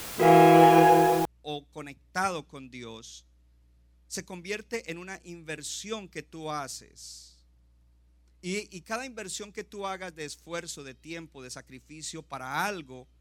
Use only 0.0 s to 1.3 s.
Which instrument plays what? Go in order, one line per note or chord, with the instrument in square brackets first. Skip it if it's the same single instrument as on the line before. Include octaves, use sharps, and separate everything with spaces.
[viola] E3 G#5 [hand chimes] F#4 A#4 F5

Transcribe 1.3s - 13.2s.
o conectado con Dios, se convierte en una inversión que tú haces. Y, y, cada inversión que tú hagas de esfuerzo, de tiempo, de sacrificio para algo